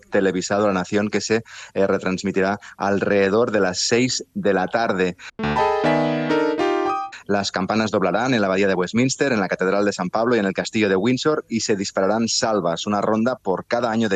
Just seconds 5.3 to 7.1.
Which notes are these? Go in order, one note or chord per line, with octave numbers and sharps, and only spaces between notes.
D2 A3
G#4 A4 D#5 G5 A5 B5
D#3 B3 D5 E5 G#5 B6
D4 D#4 A4 A#4
D#4 F4 G4
G5 D6 D#6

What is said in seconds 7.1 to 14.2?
Las campanas doblarán en la abadía de Westminster, en la Catedral de San Pablo y en el Castillo de Windsor y se dispararán salvas, una ronda por cada año de